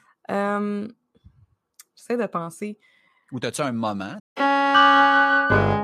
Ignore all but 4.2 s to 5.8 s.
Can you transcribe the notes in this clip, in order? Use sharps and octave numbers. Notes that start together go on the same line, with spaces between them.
C#4
D6 F#6 G6 F#7
G1 G#3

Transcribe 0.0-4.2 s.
Euh... J'essaie de penser. Ou t'as-tu un moment?